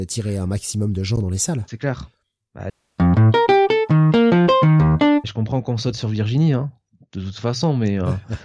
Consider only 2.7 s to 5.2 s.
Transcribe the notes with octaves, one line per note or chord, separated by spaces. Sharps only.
F2
A2
A#4
G4
A4
D#3
A#3
F3
C5
D#3
D#2
D4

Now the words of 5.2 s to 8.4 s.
je comprends qu'on saute sur Virginie, hein, de toute façon, mais